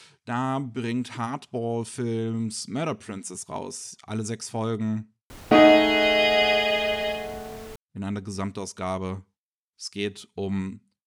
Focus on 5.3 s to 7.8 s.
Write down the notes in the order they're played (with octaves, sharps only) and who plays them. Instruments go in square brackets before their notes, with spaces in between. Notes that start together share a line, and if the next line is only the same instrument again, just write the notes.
[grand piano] A3 F#5 [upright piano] D#4 [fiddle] G#4 D#5